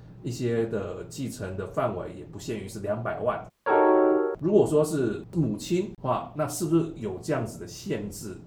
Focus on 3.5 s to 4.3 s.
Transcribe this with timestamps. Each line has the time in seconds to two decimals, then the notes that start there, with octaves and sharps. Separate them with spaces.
3.66 D#4 F#4 G4 A4 A#4 C#5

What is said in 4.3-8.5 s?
如果说是母亲的话，那是不是有这样子的限制？